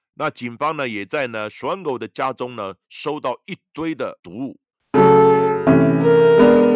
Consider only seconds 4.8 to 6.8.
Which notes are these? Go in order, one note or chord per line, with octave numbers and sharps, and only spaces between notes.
C#3 F#3 A3 A4
C3 E3 A3 C#4
A#4
G#3 B3 D4